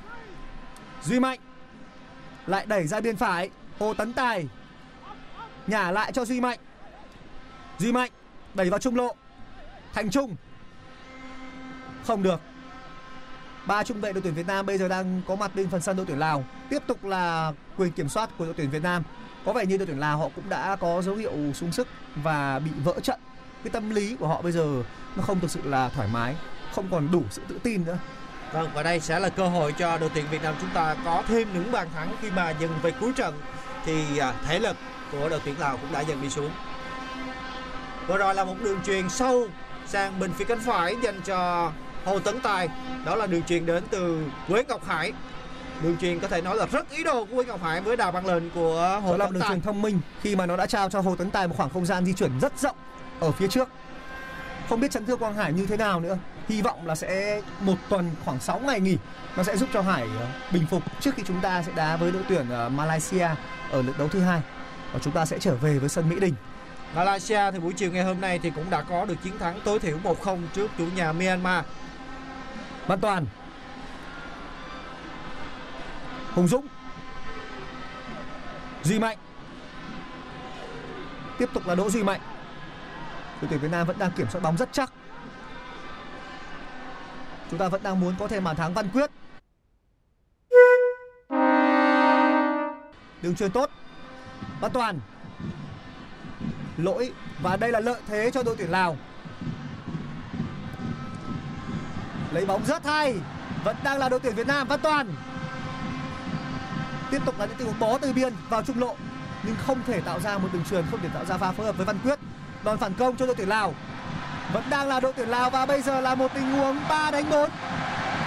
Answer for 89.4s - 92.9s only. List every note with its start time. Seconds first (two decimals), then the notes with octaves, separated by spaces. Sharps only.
90.51 B4
91.32 C4 D4 D#4